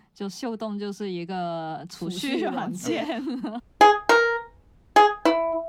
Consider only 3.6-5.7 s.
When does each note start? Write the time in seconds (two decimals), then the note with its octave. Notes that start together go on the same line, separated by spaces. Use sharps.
3.81 G#4
4.09 A#4
4.96 G#4
5.25 E4